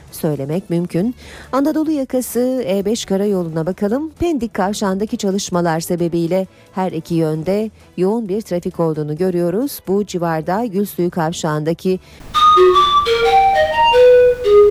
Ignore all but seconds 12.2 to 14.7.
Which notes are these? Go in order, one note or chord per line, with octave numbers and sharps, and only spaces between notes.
D#6
F#4
D6
A#4
G5
D#5
A#5
B4
G#4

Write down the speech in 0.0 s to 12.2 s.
söylemek mümkün. Anadolu yakası E5 karayoluna bakalım. Pendik kavşağındaki çalışmalar sebebiyle her iki yönde yoğun bir trafik olduğunu görüyoruz. Bu civarda Gülsuyu kavşağındaki